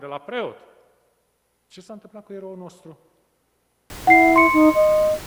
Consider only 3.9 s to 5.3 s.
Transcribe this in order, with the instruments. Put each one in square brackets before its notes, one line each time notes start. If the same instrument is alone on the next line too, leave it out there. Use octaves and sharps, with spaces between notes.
[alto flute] E4 [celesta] F#5 C7
[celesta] C6 C#7
[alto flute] D#4
D#5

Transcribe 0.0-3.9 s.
de la preot. Ce s-a întâmplat cu eroul nostru?